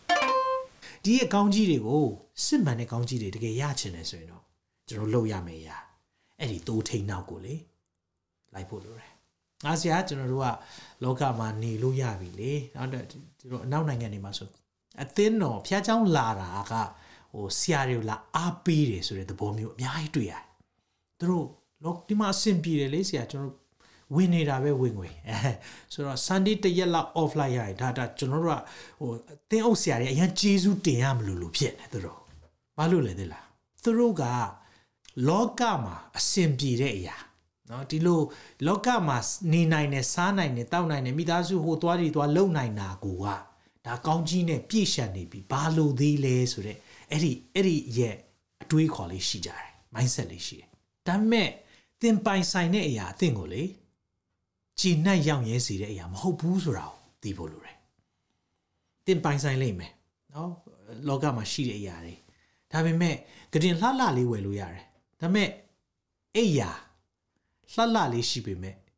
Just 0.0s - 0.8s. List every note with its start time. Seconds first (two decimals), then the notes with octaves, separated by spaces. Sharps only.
0.09 F4
0.16 D5
0.22 C4
0.28 C5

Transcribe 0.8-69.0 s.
ဒီရဲ့ကောင်းကြီးတွေကိုစစ်မှန်တဲ့ကောင်းကြီးတွေတကယ်ရချင်တယ်ဆိုရင်တော့ကျွန်တော်လုပ်ရမယ်ရာအဲ့ဒီတိုးထိန်နောက်ကိုလေလိုက်ဖို့လိုတယ်ငါဆရာကျွန်တော်တို့ကလောကမှာနေလို့ရပြီလေနောက်တော့ဒီလိုအနောက်နိုင်ငံတွေမှာဆိုအသင်းတော်ဖျားเจ้าလာတာကဟိုဆရာတွေကိုလာအားပေးတယ်ဆိုတဲ့သဘောမျိုးအများကြီးတွေ့ရတယ်သူတို့လောဒီမှာအဆင်ပြေတယ်လေဆရာကျွန်တော်ဝင်နေတာပဲဝင်ငွေအဲ ဆိုတော့ Sunday တရက်လောက် off လိုက်ရရင်ဒါဒါကျွန်တော်တို့က ဟိုအသင်းအုပ်ဆရာတွေအရင်ကျေးဇူးတင်ရမလို့လို့ဖြစ်နေသူတို့ဘာလို့လဲသိလားသူတို့ကလောကမှာအစဉ်ပြေတဲ့အရာနော်ဒီလိုလောကမှာနေနိုင်တယ်စားနိုင်တယ်တောက်နိုင်တယ်မိသားစုဟိုသွားဒီသွားလုံနိုင်တာကိုကဒါကောင်းကြီးနဲ့ပြည့်ရှံနေပြီဘာလို့သေးလဲဆိုတော့အဲ့ဒီအဲ့ဒီရဲ့ အတွေးခေါ်လေးရှိကြတယ် mindset လေးရှိတယ် ဒါပေမဲ့သင်ပိုင်ဆိုင်တဲ့အရာအသင်ကိုလေကြည်နှက်ရောက်ရဲစေတဲ့အရာမဟုတ်ဘူးဆိုတာကိုသိဖို့လိုတယ်သင်ပိုင်ဆိုင်လိမ့်မယ်နော်လောကမှာရှိတဲ့အရာတွေဒါပေမဲ့ကတင်လှလှလေးဝယ်လို့ရတယ်ဒါပေမဲ့အိယာလှလှလေးရှိပေမဲ့